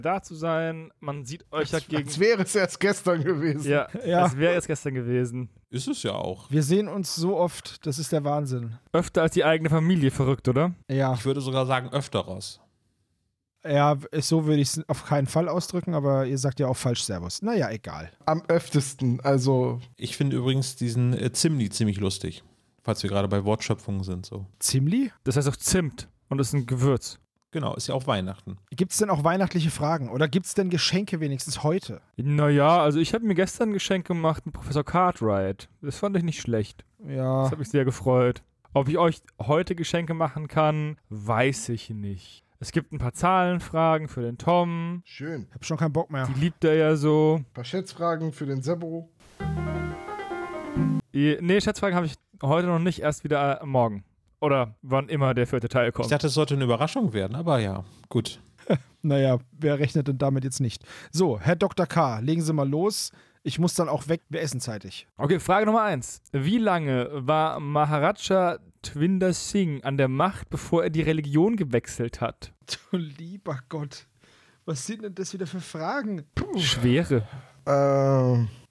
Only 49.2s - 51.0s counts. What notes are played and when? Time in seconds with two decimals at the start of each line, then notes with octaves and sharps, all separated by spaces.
49.40 D#2 D#3 G3 G4
49.57 F4
49.66 D#4
49.74 F4
49.91 G4
50.08 G#4
50.19 G4
50.31 F4
50.42 F4
50.53 D#4
50.64 D4
50.76 D#3 F3 G#3 C4